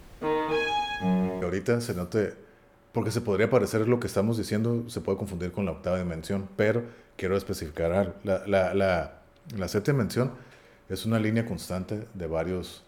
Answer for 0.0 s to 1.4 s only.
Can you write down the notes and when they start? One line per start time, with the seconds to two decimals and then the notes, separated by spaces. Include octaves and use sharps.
0.22 D#3
0.53 G#5
1.02 F#2